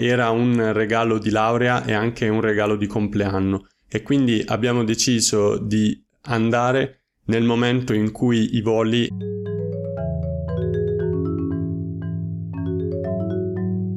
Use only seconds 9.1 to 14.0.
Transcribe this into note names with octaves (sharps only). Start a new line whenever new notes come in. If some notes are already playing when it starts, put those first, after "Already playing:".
Already playing: G#2 F#3
G#4
G#2 E3 G#4
B4
C#5
C#5
E2 C#3 E3 E5
C#5
G#2 E3 B4
F#4
G#4
G#4
G#4
F#2 E3 F#4
C#4
E4
C#4
G#2 E3
G#2 E3
F#2 E3 C#4
F#4
G#4
C#5
G#2 F#3 E5
E4
F#4
G#2 F#3